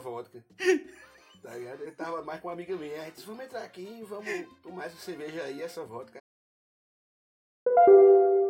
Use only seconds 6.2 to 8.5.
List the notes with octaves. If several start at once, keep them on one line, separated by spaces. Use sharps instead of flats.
B4
F5
G4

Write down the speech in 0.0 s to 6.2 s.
vodka. Tá ligado? Eu tava mais com uma amiga minha. A gente disse, vamos entrar aqui, vamos tomar essa cerveja aí, essa vodka.